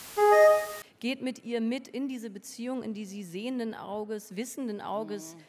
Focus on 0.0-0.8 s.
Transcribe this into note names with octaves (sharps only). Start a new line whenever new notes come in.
G#4
D#5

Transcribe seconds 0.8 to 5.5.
geht mit ihr mit in diese Beziehung, in die sie sehenden Auges, wissenden Auges mhm.